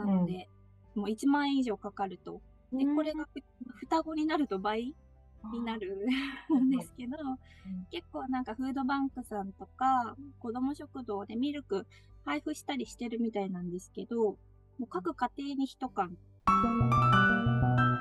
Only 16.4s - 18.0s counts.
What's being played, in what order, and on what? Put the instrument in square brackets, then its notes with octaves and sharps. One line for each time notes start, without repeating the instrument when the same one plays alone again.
[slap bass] G3 [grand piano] C#6 E6
[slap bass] A#3
B2
[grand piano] D6
[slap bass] B2
[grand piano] E6
[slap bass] G3 [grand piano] D6 F#6
[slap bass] A#3
B2
B2
[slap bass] B2 [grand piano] E6 G6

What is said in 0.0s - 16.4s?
なので、もう1万円以上かかると。で、これがふ双子になると倍になるんですけど、結構なんかフードバンクさんとか、子供食堂でミルク配布したりしてるみたいなんですけど、もう各家庭に一缶